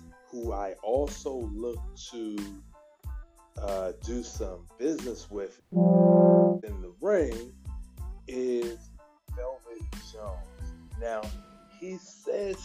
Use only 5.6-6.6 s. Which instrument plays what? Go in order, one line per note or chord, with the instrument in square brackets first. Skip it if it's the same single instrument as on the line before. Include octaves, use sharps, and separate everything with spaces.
[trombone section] F3 G3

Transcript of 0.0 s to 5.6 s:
who I also look to uh, do some business with